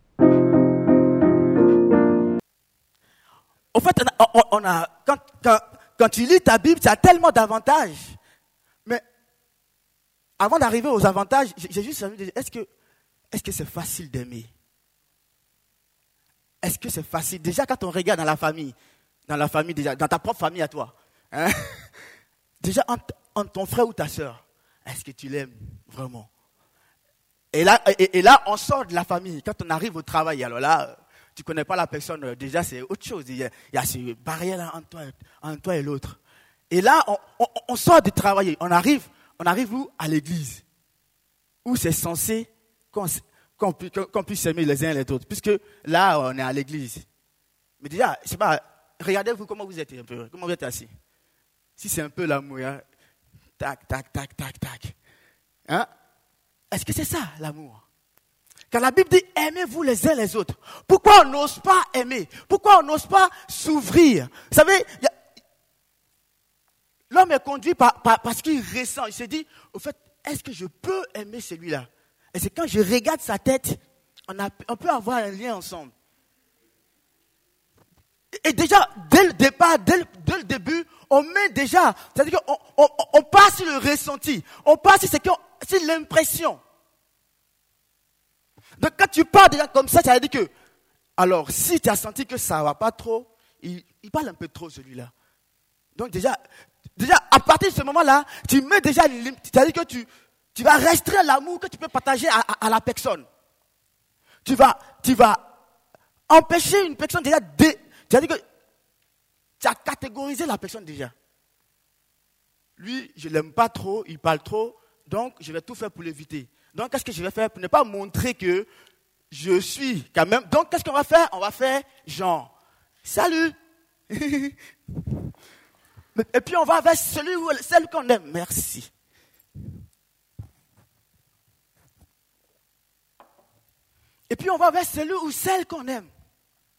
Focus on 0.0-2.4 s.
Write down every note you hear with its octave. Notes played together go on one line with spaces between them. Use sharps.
C3 F3 C4 D#4
C3 F3 C4 D#4
C3 F3 C4 D#4
C3 F3 C4 D#4
F3 A#3 D4 F4
F3 A#3 D4 F4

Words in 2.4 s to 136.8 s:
En fait, on a, quand, quand, tu lis ta Bible, tu as tellement d'avantages. Mais avant d'arriver aux avantages, j'ai juste envie de dire, est-ce que est-ce que c'est facile d'aimer? Est-ce que c'est facile? Déjà, quand on regarde dans la famille, dans la famille déjà, dans ta propre famille à toi, hein, déjà entre, ton frère ou ta soeur, est-ce que tu l'aimes vraiment? Et là, et, là, on sort de la famille. Quand on arrive au travail, alors là, tu connais pas la personne, euh, déjà c'est autre chose. Il y a, il y ces barrières entre toi, et l'autre. Et là, on, sort du travail. On arrive, on arrive où? À l'église. Où c'est censé qu'on puisse s'aimer les uns les autres. Puisque là, on est à l'église. Mais déjà, je sais pas, regardez-vous comment vous êtes un peu, comment vous êtes assis. Si c'est un peu l'amour, hein, tac, tac, tac, tac, tac. Hein? Est-ce que c'est ça l'amour? Quand la Bible dit aimez-vous les uns les autres, pourquoi on n'ose pas aimer? Pourquoi on n'ose pas s'ouvrir? Vous savez, l'homme est conduit par, parce qu'il ressent. Il se dit, au fait, est-ce que je peux aimer celui-là? Et c'est quand je regarde sa tête, on, a, on peut avoir un lien ensemble. Et déjà, dès le départ, dès le, début, on met déjà, c'est-à-dire qu'on on, on, passe sur le ressenti, on passe sur, l'impression. Donc quand tu parles déjà comme ça, ça veut dire que, alors si tu as senti que ça ne va pas trop, il, parle un peu trop celui-là. Donc déjà, déjà à partir de ce moment-là, tu mets déjà, c'est-à-dire que tu, tu vas restreindre l'amour que tu peux partager à, à, la personne. Tu vas, tu vas empêcher une personne déjà de, c'est-à-dire que tu as catégorisé la personne déjà. Lui, je ne l'aime pas trop, il parle trop, donc je vais tout faire pour l'éviter. Donc qu'est-ce que je vais faire pour ne pas montrer que je suis quand même. Donc qu'est-ce qu'on va faire? On va faire genre, salut. Et puis on va vers celui ou celle qu'on aime. Merci. Et puis on va vers celui ou celle qu'on aime.